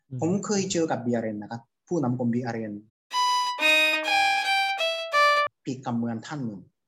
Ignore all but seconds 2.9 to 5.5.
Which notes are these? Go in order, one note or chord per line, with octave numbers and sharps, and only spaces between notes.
B5
D#4 D#6
G5 G#5
G5
E5
D5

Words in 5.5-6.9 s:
ปีกำเมืองท่านหนึ่ง